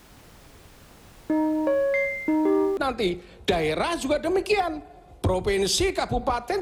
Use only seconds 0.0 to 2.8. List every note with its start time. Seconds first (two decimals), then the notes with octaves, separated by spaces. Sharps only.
1.30 D#4
1.67 C#5
1.94 C7
2.28 D#4
2.45 G4